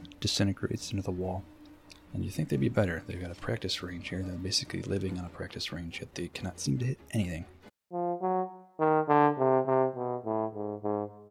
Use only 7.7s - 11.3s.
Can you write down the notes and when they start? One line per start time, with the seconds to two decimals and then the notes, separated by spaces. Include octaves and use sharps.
7.92 F3
8.21 F#3
8.79 D#3
9.08 D3
9.38 C3
9.67 C3
9.96 B2
10.25 A2
10.55 G#2
10.84 G#2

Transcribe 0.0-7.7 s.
disintegrates into the wall. And you think they'd be better. They've got a practice range here. They're basically living on a practice range, yet they cannot seem to hit anything.